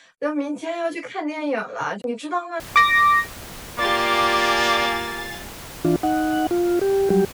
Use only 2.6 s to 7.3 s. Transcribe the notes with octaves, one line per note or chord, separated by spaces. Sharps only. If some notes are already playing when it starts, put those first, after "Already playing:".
D6 A#6
A#3 F4 G4 D5 F5 G#5 A6
E3 D4 F4
D#4 F#5
F4
G4
F#3 G3 G4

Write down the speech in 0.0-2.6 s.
就明天要去看电影了，你知道吗？